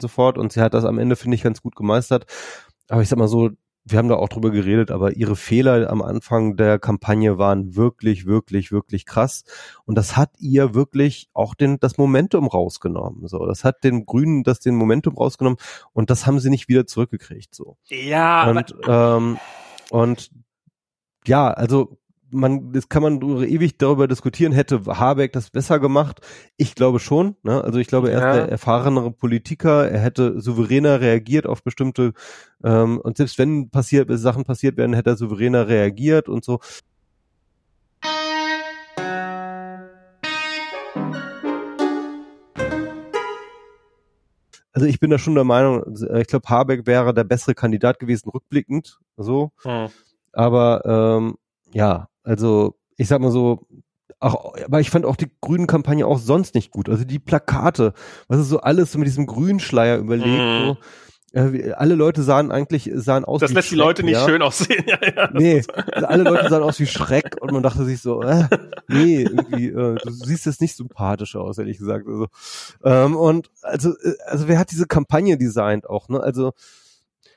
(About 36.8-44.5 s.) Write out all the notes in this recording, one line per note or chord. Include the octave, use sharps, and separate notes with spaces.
D#4
F#3
D#4
F#4 G#4 C#5 D5
D#3 G3 B3 C4 D4 D#4
C#5 F6 F#6 A#6
D4 F4 G#4 A#4 C5 D#5
D4 F#4 G#4
A1 D2 A#2 C5
D#4
G#4 A#4 B5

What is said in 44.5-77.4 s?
Also ich bin da schon der Meinung, ich glaube, Habeck wäre der bessere Kandidat gewesen, rückblickend. So. Hm. Aber ähm, ja, also ich sag mal so, auch, aber ich fand auch die grünen Kampagne auch sonst nicht gut. Also die Plakate, was ist so alles so mit diesem Grünschleier überlegt, mm. so. Äh, alle Leute sahen eigentlich sahen aus das wie lässt Schreck, die Leute nicht ja? schön aussehen ja, ja. nee also alle Leute sahen aus wie Schreck und man dachte sich so äh, nee irgendwie äh, du siehst jetzt nicht sympathisch aus ehrlich gesagt also ähm, und also äh, also wer hat diese Kampagne designt auch ne also